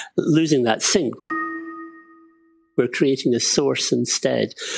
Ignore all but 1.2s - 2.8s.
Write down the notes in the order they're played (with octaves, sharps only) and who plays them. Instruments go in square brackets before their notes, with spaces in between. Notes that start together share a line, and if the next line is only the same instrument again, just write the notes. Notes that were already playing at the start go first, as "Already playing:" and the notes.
[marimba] E4 D#6 A#6